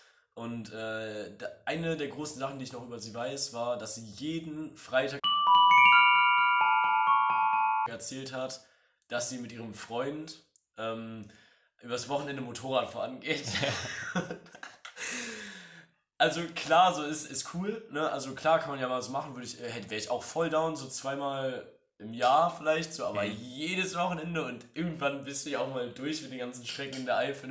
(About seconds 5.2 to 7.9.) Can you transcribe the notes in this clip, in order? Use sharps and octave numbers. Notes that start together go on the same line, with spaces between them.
D6 F#7
B5
F#7
B5 C#7
D7
F7
F6
F6
F6
A5
A5
C#6
A5
A5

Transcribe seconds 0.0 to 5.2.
Und äh, eine der großen Sachen, die ich noch über sie weiß, war, dass sie jeden Freitag